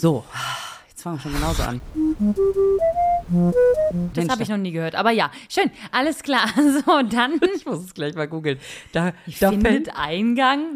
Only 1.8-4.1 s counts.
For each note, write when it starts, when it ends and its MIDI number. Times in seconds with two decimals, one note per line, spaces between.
1.96 2.11 63
2.19 2.31 56
2.37 2.50 67
2.55 2.79 67
2.80 2.93 76
2.95 3.16 77
3.29 3.53 53
3.54 3.74 71
3.76 3.91 75
3.92 4.06 53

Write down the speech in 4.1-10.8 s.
Das habe ich noch nie gehört. Aber ja, schön. Alles klar. So, dann. ich muss es gleich mal googeln. Da, da, findet fällt, Eingang.